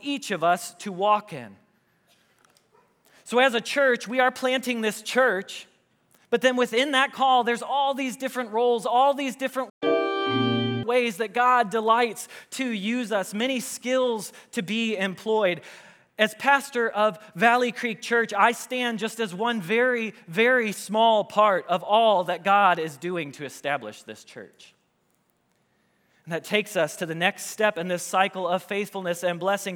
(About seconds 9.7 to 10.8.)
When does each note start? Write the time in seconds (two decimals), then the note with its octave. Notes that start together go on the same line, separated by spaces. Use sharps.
9.83 D4 E4 G4 A#4 E5
10.26 A#2 C4 C#4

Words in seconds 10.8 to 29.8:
ways that God delights to use us, many skills to be employed. As pastor of Valley Creek Church, I stand just as one very, very small part of all that God is doing to establish this church. And that takes us to the next step in this cycle of faithfulness and blessing.